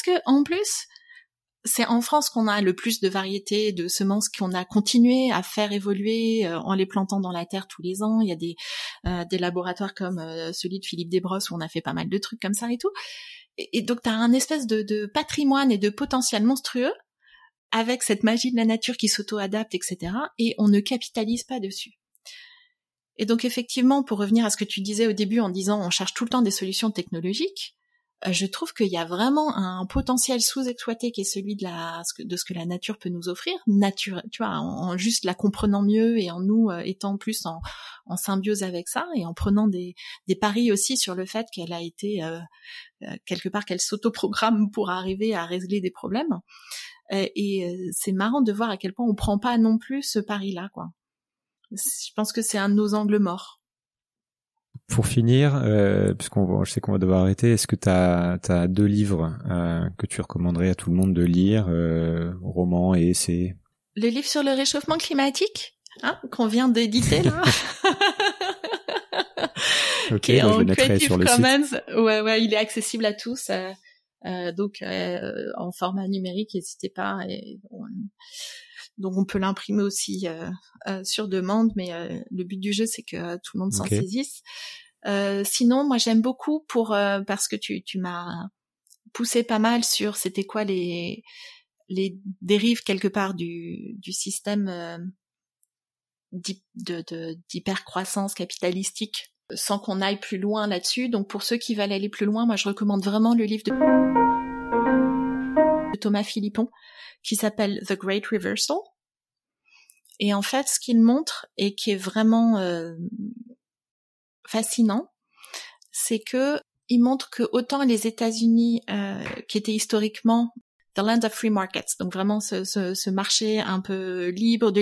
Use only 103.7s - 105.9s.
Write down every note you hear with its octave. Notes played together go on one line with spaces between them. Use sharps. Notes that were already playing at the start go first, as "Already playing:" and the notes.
Already playing: C4
D#4
C4
A#4
A#3
C4
D#4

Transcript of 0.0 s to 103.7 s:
que en plus c'est en France qu'on a le plus de variétés de semences qu'on a continué à faire évoluer euh, en les plantant dans la terre tous les ans. Il y a des, des laboratoires comme celui de Philippe Desbrosses où on a fait pas mal de trucs comme ça et tout et, donc tu as un espèce de, patrimoine et de potentiel monstrueux avec cette magie de la nature qui s'auto-adapte, etc. Et on ne capitalise pas dessus. Et donc effectivement, pour revenir à ce que tu disais au début en disant on cherche tout le temps des solutions technologiques, je trouve qu'il y a vraiment un potentiel sous-exploité qui est celui de la de ce que la nature peut nous offrir, nature, tu vois, en, juste la comprenant mieux et en nous euh, étant plus en, symbiose avec ça et en prenant des, paris aussi sur le fait qu'elle a été euh, quelque part qu'elle s'autoprogramme pour arriver à régler des problèmes. et c'est marrant de voir à quel point on prend pas non plus ce pari-là, quoi. Je pense que c'est un de nos angles morts. Pour finir, euh, puisqu'on je sais qu'on va devoir arrêter, est-ce que tu as, as, deux livres euh, que tu recommanderais à tout le monde de lire, euh, romans et essais Le livre sur le réchauffement climatique, hein, qu'on vient d'éditer là. ok, qui est en je sur le Commons. Site. Ouais, ouais, il est accessible à tous. Euh, euh donc euh, en format numérique, n'hésitez pas. Et, donc on peut l'imprimer aussi euh, euh, sur demande, mais euh, le but du jeu c'est que tout le monde s'en saisisse. sinon, moi j'aime beaucoup pour parce que tu, tu m'as poussé pas mal sur c'était quoi les les dérives quelque part du, du système d'hypercroissance capitalistique sans qu'on aille plus loin là-dessus. Donc pour ceux qui veulent aller plus loin, moi je recommande vraiment le livre de